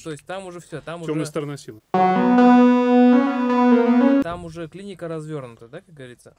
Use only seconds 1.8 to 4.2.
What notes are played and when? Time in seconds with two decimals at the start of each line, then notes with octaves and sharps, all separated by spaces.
1.94 F#3
2.16 B3
2.38 B3
3.13 C#4
3.27 B3
3.49 B3
3.72 A#3
3.86 B3
4.01 C#4